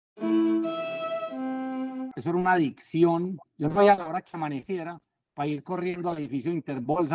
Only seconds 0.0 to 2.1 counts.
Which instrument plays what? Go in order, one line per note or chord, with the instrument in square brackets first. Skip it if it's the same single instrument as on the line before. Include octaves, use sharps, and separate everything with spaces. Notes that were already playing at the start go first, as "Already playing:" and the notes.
[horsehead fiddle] A3 E4
E5
C4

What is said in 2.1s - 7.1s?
eso era una adicción. Yo no a la hora que amaneciera para ir corriendo al edificio Interbolsa,